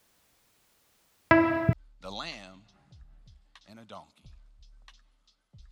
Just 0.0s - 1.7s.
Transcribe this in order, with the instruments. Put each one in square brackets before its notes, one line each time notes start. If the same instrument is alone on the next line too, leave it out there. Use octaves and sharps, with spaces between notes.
[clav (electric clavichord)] E4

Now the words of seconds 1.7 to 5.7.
the lamb and a donkey.